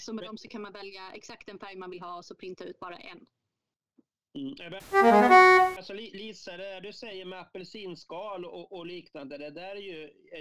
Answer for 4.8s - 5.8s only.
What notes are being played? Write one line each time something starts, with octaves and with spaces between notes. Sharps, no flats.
G4
A#3
G#3
B3
F#4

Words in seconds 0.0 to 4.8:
Så med dem så kan man välja exakt den färg man vill ha och så printa ut bara en. Mm.